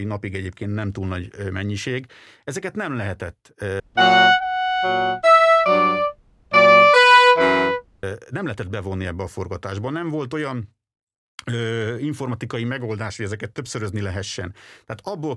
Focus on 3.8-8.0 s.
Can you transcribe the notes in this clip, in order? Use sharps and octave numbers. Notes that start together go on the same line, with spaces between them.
A#2 F#3 F#5
F#5
A#2 F#3
E5
G2 F#3 D5
A#2 F#3 D5
B4
F#2 E3 B4